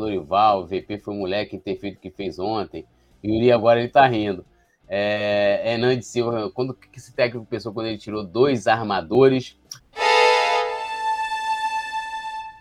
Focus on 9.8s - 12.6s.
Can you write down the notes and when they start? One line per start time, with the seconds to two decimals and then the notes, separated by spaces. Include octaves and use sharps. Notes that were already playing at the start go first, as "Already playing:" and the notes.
9.96 G#4 A4 B4 D#5 F5
10.68 A5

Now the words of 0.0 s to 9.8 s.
Dorival, o VP foi moleque ter feito o que fez ontem, Yuri agora ele tá rindo. É, Hernandes Silva, quando que esse técnico pensou quando ele tirou dois armadores?